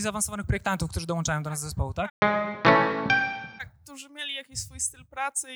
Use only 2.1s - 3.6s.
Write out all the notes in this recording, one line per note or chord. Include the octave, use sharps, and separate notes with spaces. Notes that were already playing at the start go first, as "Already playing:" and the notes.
G#3
E3 A3 C#4
G5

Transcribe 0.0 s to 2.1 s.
zaawansowanych projektantów, którzy dołączają do nas zespołu, tak?